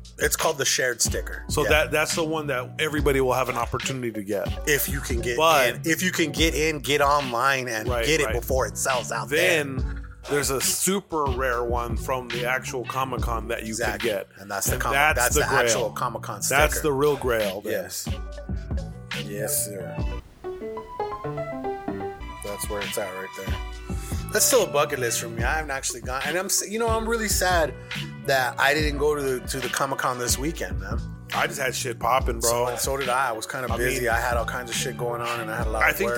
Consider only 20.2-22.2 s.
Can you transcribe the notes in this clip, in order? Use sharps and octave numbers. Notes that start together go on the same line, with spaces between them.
F#4
A3
B5
G#4
C6
D3
E5
C4
G4
G2
G4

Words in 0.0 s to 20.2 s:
It's called the shared sticker. So Yeah. that that's the one that everybody will have an opportunity to get. if you can get But- in, if you can get in, get online and Right, get it right. before it sells out. there. Then there's a super rare one from the actual Comic Con that you Exactly. can get, And that's the Comic- that's the actual Comic-Con sticker. That's the real Grail. Yes. Yes, sir.